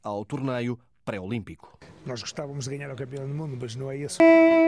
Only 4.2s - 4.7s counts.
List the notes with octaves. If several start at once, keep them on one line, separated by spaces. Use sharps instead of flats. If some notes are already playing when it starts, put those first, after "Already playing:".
Already playing: E4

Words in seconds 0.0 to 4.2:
ao torneio pré-olímpico. Nós gostávamos de ganhar o Campeonato do Mundo, mas não é esse